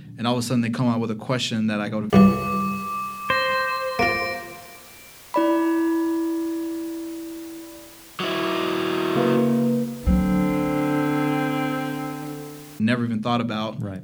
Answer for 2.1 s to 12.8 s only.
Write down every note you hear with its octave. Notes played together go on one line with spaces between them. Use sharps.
C2 F#2 E3 D6
C5 A#6
A#3 F4 A#6 D7
E4 D5 B5
F#3 E4
C#3 A#3 B4
D3 F#3 A#3 C4